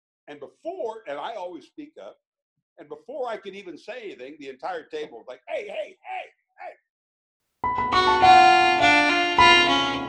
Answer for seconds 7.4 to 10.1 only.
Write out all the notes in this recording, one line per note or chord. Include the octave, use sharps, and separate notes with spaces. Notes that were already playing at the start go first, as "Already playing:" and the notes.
B5
B5
F#4 C#6
A5
F4 F#5
D4 F5
F4
F4 B5
C#4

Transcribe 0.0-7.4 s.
And before, and I always speak up. And before I could even say anything, the entire table was like, "Hey, hey, hey, hey!"